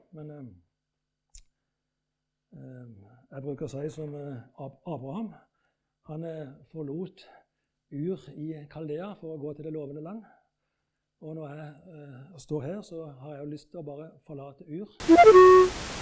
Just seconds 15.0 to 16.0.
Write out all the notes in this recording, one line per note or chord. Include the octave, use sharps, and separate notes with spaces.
E4
F5
A4
F#4